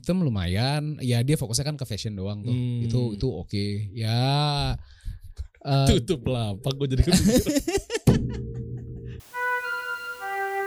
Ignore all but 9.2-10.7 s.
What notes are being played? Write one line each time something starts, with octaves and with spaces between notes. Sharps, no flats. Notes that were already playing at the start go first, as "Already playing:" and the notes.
B4
F6
G4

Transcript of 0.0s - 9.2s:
item lumayan, ya dia fokusnya kan ke fashion doang tuh. Hmm. Itu itu oke. Ya eh, Tutup lapak gue jadi kepikiran.